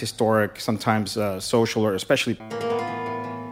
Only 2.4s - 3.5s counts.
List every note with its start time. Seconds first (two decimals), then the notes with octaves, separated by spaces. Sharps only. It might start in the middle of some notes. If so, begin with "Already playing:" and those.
Already playing: A2
2.50 E3 A#3
2.61 A#3
2.69 A2 B3
2.79 F4
2.87 E3
3.06 A2
3.24 E3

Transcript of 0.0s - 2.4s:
historic, sometimes uh, social, or especially